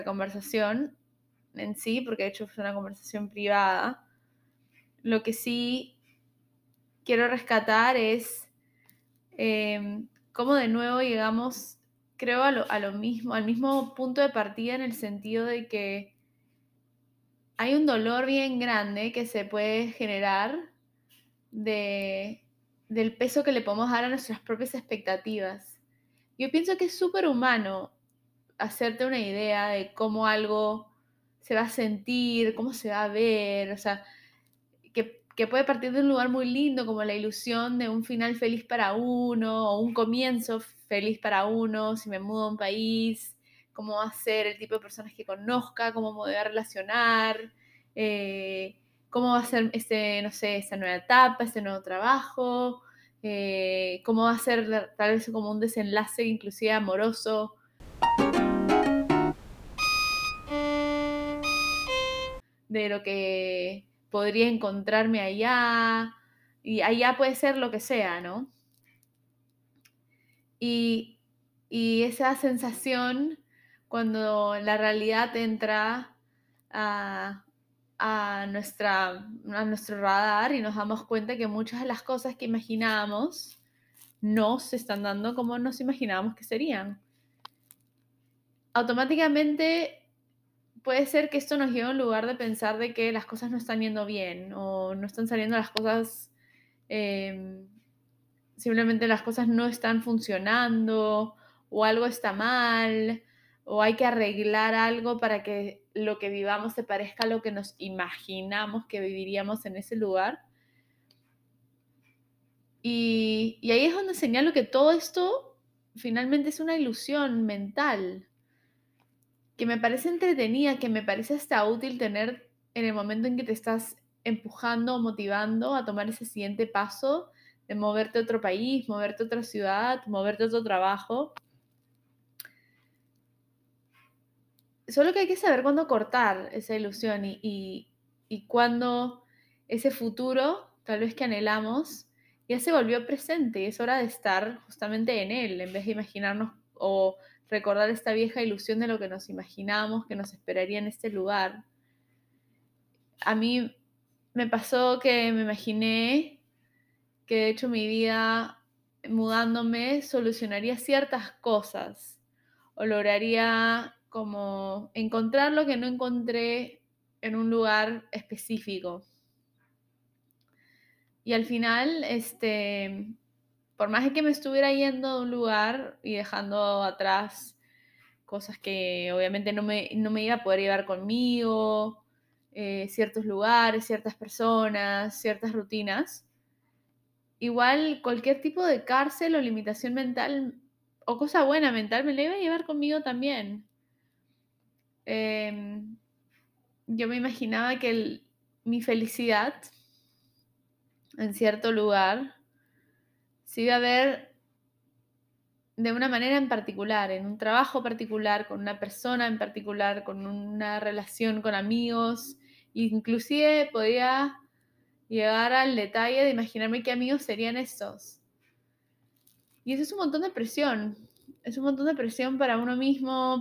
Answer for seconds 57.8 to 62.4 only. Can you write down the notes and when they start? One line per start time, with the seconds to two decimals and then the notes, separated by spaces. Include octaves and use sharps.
58.03 A#5
58.18 G#3 C#4 G4 A#4 C#5
58.33 G3 A#3 C4 D#4 F4
58.69 C4 D#4 F4 G#4 E5 F#5
58.83 C#4 D#5
59.10 D#2 D4 F4 F#4 E5 A#5
59.79 D#6
60.48 D4
61.44 D#6
61.89 C5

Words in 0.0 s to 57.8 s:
conversación en sí, porque de hecho fue una conversación privada. Lo que sí quiero rescatar es eh, cómo de nuevo llegamos, creo, a lo, a lo mismo, al mismo punto de partida en el sentido de que hay un dolor bien grande que se puede generar de, del peso que le podemos dar a nuestras propias expectativas. Yo pienso que es súper humano hacerte una idea de cómo algo se va a sentir, cómo se va a ver, o sea, que, que puede partir de un lugar muy lindo como la ilusión de un final feliz para uno o un comienzo feliz para uno, si me mudo a un país, cómo va a ser el tipo de personas que conozca, cómo me voy a relacionar, eh, cómo va a ser este, no sé, esta nueva etapa, este nuevo trabajo, eh, cómo va a ser tal vez como un desenlace inclusive amoroso